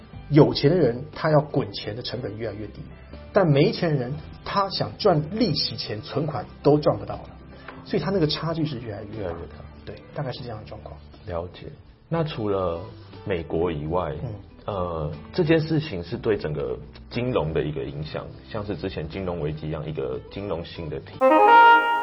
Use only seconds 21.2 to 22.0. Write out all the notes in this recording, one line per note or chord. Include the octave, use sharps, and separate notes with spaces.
C4
D#4
G#4
A#4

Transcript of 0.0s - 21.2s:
有钱的人他要滚钱的成本越来越低，但没钱人他想赚利息钱、存款都赚不到了，所以他那个差距是越来越越来越大。对，大概是这样的状况。了解。那除了美国以外，嗯，呃，这件事情是对整个金融的一个影响，像是之前金融危机一样一个金融性的